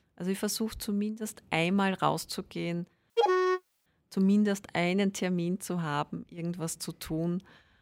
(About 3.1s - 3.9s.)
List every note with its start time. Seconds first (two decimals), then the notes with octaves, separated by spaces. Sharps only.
3.16 A#4
3.21 G#5
3.27 F#4